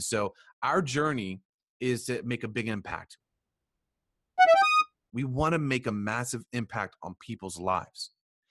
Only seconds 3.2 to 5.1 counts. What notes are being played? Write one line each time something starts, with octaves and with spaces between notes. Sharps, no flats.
F#5
E5
G5
D#6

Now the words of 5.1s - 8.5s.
We want to make a massive impact on people's lives.